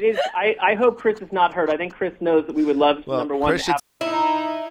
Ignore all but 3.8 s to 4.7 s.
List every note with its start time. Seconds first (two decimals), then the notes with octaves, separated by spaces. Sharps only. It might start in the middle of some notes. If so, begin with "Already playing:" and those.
4.01 D#4 E4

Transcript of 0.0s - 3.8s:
It is. I, I hope Chris is not hurt. I think Chris knows that we would love Well, number one Chris to should have